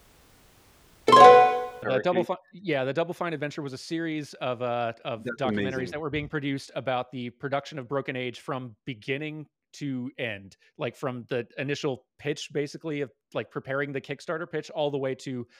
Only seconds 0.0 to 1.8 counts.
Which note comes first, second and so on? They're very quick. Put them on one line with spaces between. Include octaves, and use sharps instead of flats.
A4 C6 C#5 F#5 B4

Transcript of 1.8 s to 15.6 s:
The double, correctly. fi- yeah, the Double Fine Adventure was a series of uh of That's documentaries amazing. that were being produced about the production of Broken Age from beginning to end, like from the initial pitch, basically of like preparing the Kickstarter pitch all the way to